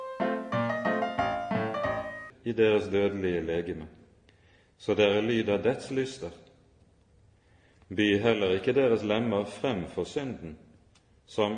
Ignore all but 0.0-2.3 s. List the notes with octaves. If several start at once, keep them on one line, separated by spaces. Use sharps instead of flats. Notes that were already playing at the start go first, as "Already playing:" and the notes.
Already playing: C5
A3 C4 F4
A#2 D5
D#5
A3 C4 F4 D#5
F5
A1 F5
A2 A3
D5
A1 D#5